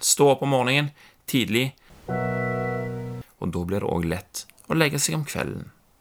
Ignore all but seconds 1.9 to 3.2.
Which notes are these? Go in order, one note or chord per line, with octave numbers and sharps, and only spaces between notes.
B2 F#3 F#4 A#4 B4 E5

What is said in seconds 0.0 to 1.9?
Stå opp om morgenen tidlig,